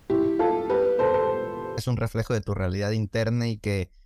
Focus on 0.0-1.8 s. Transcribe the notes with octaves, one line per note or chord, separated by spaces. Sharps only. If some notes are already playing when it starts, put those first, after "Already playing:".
E4 G4
F4 A4
G4 B4
A4 C5
A4 C5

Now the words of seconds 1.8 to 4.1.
es un reflejo de tu realidad interna y que